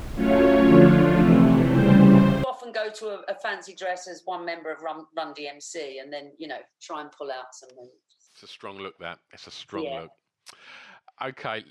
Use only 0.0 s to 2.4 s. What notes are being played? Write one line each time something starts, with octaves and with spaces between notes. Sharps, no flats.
F#3 A3 C#4 F4 C#5
D3 F3 A3 D4 F4
C3 E3 A3
C#3 E3 G3 C5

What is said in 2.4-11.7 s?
often go to a, a fancy dress as one member of Run, Run DMC, and then you know try and pull out some. It's a strong look, that. It's a strong Yeah. look. Okay,